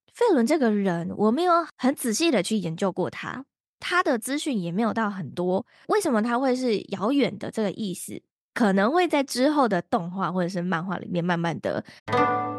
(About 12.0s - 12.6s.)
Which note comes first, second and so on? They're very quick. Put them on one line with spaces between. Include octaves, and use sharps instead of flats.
A2 B3 D4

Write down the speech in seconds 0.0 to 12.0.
费伦这个人，我没有很仔细的去研究过他，他的资讯也没有到很多。为什么他会是遥远的这个意思？可能会在之后的动画或者是漫画里面慢慢的